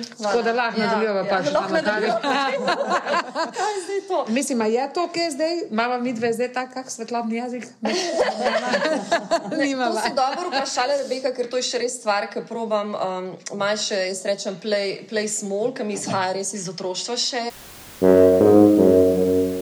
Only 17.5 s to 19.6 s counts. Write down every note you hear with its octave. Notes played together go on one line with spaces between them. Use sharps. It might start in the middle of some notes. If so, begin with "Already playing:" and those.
F#2
G#2
F#2
F#2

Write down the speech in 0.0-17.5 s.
Tako da lahko Ja, nadaljujemo. ja, pa še lahko tam nadalje. nadaljujemo. Je to? Mislim, a je to, kaj zdaj? Imamo mi dve zdaj tak, kak svetlobni jezik? To Nimava. si dobro vprašala, Rebeka, ker to je še res stvar, ki probam um, malo še, jaz rečem, play, play small, ki mi izhaja res iz otroštva še.